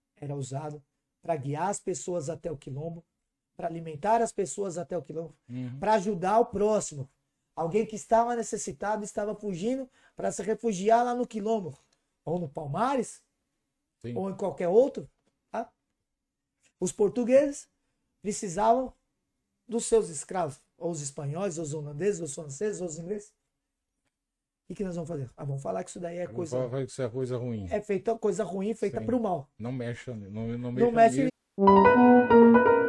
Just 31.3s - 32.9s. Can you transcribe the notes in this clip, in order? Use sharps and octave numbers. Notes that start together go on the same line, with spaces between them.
G3
B5
A#5
B4 B5
B3
A#3 A#4 A#5
A#4 A#5
B4 B5
A#4 A#5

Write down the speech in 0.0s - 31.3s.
era usado para guiar as pessoas até o quilombo, para alimentar as pessoas até o quilombo, Uhum. para ajudar o próximo. Alguém que estava necessitado, estava fugindo para se refugiar lá no quilombo, ou no Palmares, Sim. ou em qualquer outro. tá? Os portugueses precisavam dos seus escravos, ou os espanhóis, ou os holandeses, ou os franceses, ou os ingleses. O que, que nós vamos fazer? Ah, vamos falar que isso daí é coisa. falar que isso é coisa ruim. É feita coisa ruim, feita para o mal. Não mexa, não, não, Não mexa mexe nisso.